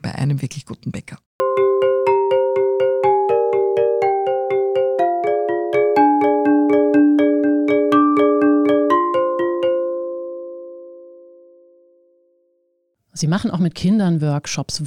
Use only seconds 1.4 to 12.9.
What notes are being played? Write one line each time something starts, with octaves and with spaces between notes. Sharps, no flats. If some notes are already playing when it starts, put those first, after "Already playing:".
Already playing: G4 C5 C6
G4
C5
G4 A#5
C5
G4
C5
G4 G#5
A#4 D5
G4
A#4 D5
G4 G5
C5
G4
C5
F4 F5
G#4 D5
F4
G#4 D5
D4 G#5
G#4 D5
D4
G#4 D5
D4
G#4 D5
D4
G#4 D5
D4 D6
G#4 D5
D4
G#4 D5
F4 C6
C5
F4
C5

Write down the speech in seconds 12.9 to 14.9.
Sie machen auch mit Kindern Workshops.